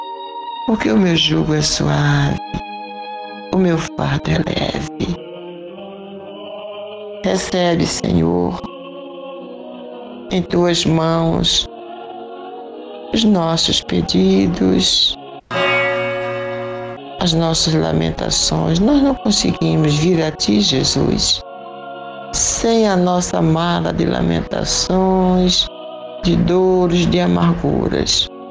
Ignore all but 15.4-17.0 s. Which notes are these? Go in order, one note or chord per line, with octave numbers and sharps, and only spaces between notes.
A#2 C#4